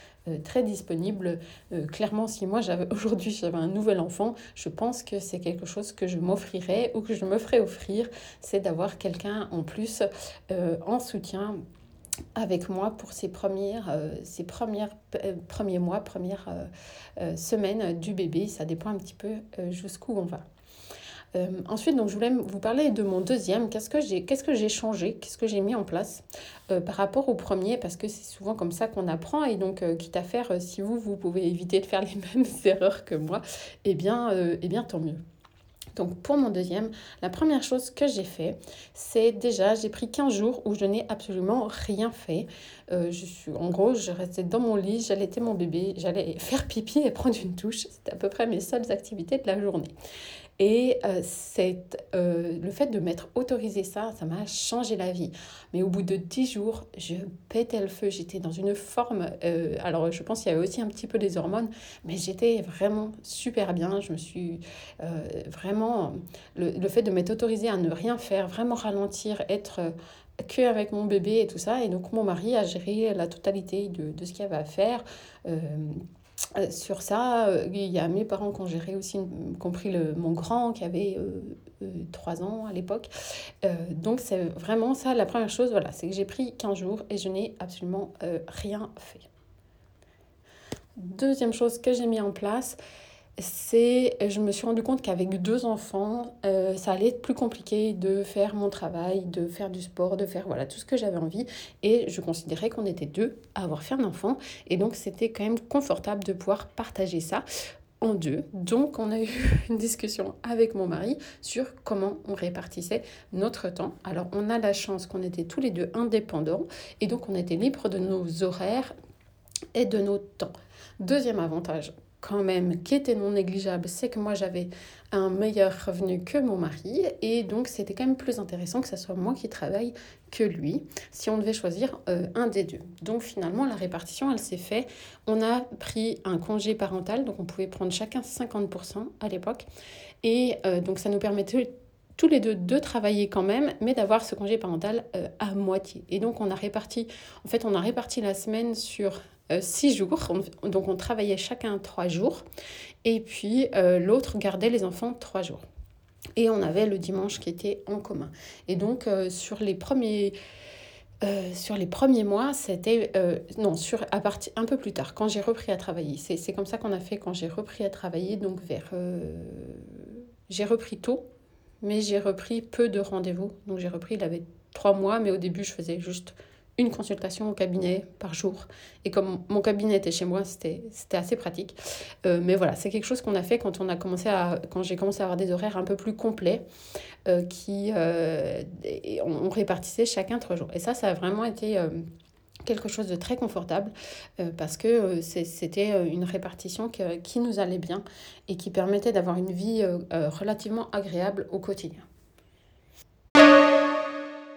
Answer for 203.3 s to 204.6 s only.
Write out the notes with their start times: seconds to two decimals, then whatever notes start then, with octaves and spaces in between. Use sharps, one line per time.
203.35 D4 C#5 D#5